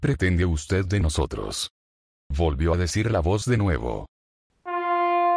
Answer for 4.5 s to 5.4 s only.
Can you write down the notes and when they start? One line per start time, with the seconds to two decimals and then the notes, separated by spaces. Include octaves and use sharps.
4.67 F4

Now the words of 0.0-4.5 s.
pretende usted de nosotros? Volvió a decir la voz de nuevo.